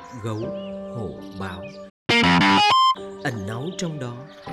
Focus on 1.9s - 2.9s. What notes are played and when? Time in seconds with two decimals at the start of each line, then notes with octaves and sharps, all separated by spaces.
2.10 A#3
2.23 F2
2.41 G2
2.57 G#4
2.71 C6